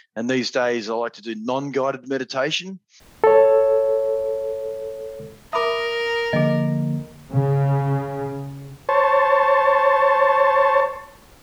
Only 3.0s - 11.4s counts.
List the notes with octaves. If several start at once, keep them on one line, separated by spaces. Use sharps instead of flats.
A4 C#5
A#4 E5 B5 D6 D#6
D3 F3 A#3 G#4 D#5
C#3
C5 C#5 A5